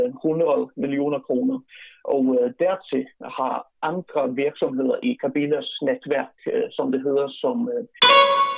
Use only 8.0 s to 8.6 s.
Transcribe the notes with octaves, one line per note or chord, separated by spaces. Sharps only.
B4
C#5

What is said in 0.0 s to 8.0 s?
100 øh, millioner kroner. Og øh, dertil har andre virksomheder i Kabilas netværk, øh, som det hedder, som